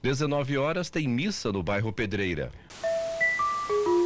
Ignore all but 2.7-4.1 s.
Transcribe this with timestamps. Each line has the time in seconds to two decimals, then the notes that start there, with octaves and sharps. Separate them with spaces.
2.84 E5
3.21 B6
3.39 D6
3.70 G#4
3.86 F4